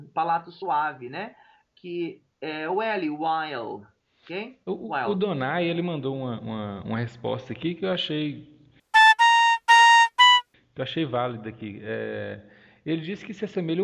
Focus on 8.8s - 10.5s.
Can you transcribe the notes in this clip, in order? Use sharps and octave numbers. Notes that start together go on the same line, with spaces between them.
A5
A#5
A#5
B5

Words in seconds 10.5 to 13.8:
que eu achei válida aqui. É, ele disse que se assemelha